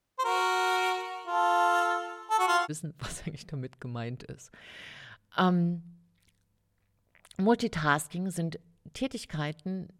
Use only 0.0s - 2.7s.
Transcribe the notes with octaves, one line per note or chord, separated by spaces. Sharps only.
C5
F#4 A#4
F4 A4
A4
F#4
F4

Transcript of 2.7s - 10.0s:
wissen, was eigentlich damit gemeint ist. Ähm, Multitasking sind Tätigkeiten,